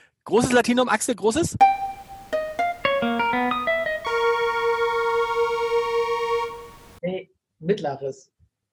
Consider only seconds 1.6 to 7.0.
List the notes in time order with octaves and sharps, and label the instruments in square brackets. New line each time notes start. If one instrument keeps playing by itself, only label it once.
[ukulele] G5
D#5
F5
[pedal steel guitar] C#5
A#3
A#4
B3
D#6
E5
D#5
[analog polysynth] A#4 C#6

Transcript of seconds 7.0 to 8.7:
Nee, mittleres.